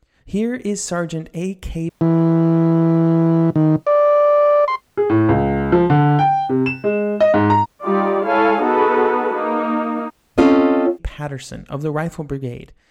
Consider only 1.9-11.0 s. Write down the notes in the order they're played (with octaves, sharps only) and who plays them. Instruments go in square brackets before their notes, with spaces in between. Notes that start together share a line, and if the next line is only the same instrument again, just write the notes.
[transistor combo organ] E3
D#3
D5
C6
[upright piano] G#4
A2
C#2
F3
D3
G5
C3
E7
G#3
D#5
G#2
A#5
[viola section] G3 D#4 F4 G4 D5
G#3 E4 A4 C#5 F5 G#5
B3 D#4 F#4 G#4 A4 B4
A#3 D#4
[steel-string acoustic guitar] C4 C#4 F4 A4 D#5